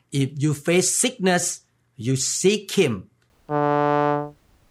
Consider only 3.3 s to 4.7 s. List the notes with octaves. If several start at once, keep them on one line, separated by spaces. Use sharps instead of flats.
D3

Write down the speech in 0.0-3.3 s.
If you face sickness, you seek him,